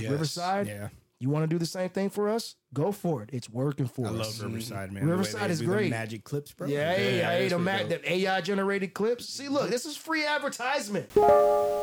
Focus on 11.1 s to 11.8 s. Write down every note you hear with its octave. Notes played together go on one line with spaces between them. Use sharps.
G#4
F5
D5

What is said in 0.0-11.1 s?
Riverside, Yeah. You want to do the same thing for us? Go for it. It's working for I us. I love Riverside, man. Mm-hmm. Riverside is do the great. Magic clips, bro. Yeah, hey, Yeah, hey, it's the, ma- dope. the AI generated clips. See, look, this is free advertisement.